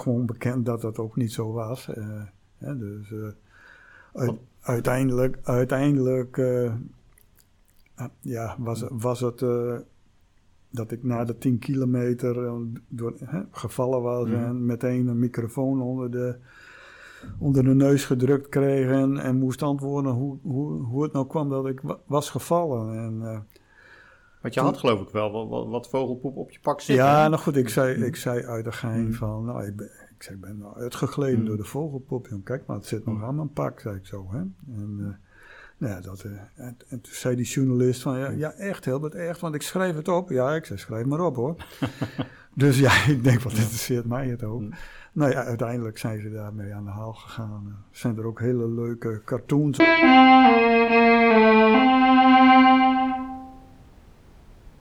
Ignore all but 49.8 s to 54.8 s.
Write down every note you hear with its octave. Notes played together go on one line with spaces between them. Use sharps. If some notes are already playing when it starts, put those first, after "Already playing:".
Already playing: E4
C4
A#3
A#3
A3
C4